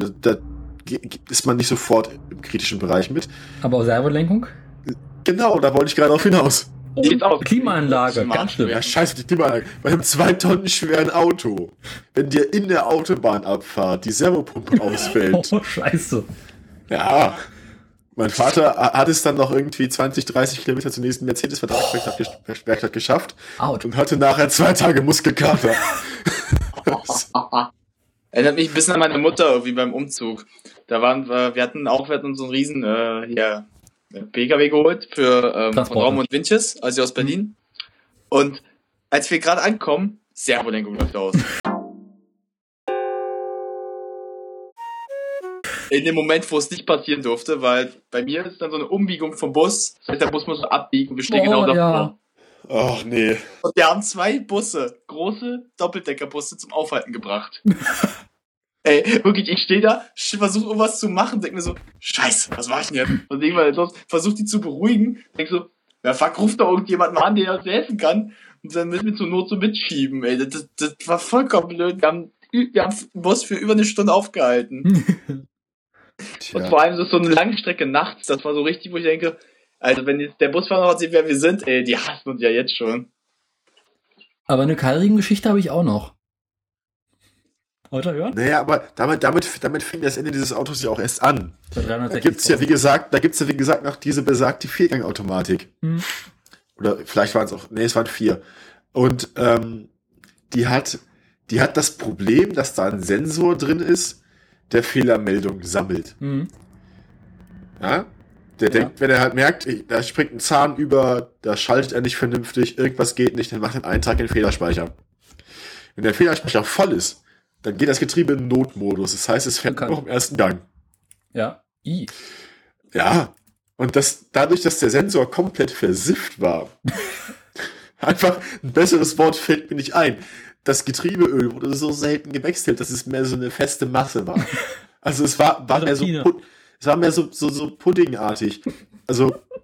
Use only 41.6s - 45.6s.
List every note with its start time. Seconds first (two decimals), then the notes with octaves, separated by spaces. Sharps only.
41.65 G3 A3 C4 D4 D#4 F4
42.88 F#4 G#4 C5 G5
44.78 A#5
45.09 C#5
45.42 F#4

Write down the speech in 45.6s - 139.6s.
In dem Moment, wo es nicht passieren durfte, weil bei mir ist dann so eine Umbiegung vom Bus. Das heißt, der Bus muss so abbiegen wir stehen genau davor. Ja. Ach nee. Und wir haben zwei Busse, große Doppeldeckerbusse zum Aufhalten gebracht. Ey, wirklich, ich stehe da, versuche irgendwas zu machen, denk mir so, scheiße, was mach ich denn jetzt? Und irgendwann sonst versuche die zu beruhigen, denk so, ja fuck, ruft doch irgendjemand mal an, der uns helfen kann. Und dann müssen wir zur Not so mitschieben, ey. Das, das, das war vollkommen blöd. Wir haben, wir haben den Bus für über eine Stunde aufgehalten. Und vor allem so, so eine Langstrecke nachts, das war so richtig, wo ich denke, also wenn jetzt der Busfahrer noch sieht, wer wir sind, ey, die hassen uns ja jetzt schon. Aber eine Keilriemen-Geschichte habe ich auch noch. Weiter hören? Naja, aber damit, damit, damit fing das Ende dieses Autos ja auch erst an. Da gibt's ja, wie gesagt, da gibt's ja, wie gesagt, noch diese besagte Viergangautomatik. Hm. Oder vielleicht waren es auch, nee, es waren vier. Und ähm, die hat, die hat das Problem, dass da ein Sensor drin ist, der Fehlermeldung sammelt. Hm. Ja? Der ja. denkt, wenn er halt merkt, da springt ein Zahn über, da schaltet er nicht vernünftig, irgendwas geht nicht, dann macht er einen Eintrag in den Fehlerspeicher. Wenn der Fehlerspeicher voll ist, dann geht das Getriebe in Notmodus. Das heißt, es fährt noch im ersten Gang. Ja. I. Ja. Und das, dadurch, dass der Sensor komplett versifft war, einfach ein besseres Wort fällt mir nicht ein. Das Getriebeöl wurde so selten gewechselt, dass es mehr so eine feste Masse war. Also es war, war mehr so, es war mehr so, so, so puddingartig. Also,